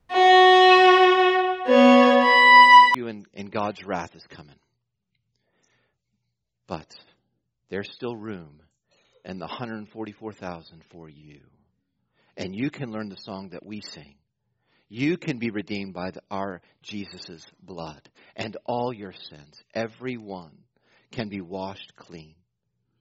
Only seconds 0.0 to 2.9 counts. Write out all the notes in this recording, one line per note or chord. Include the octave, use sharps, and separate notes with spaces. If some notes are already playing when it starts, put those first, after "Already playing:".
F#4
B3 C#5
B5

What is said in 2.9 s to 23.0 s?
you and, and God's wrath is coming. But there's still room and the 144,000 for you. And you can learn the song that we sing. You can be redeemed by the, our Jesus' blood. And all your sins, every one, can be washed clean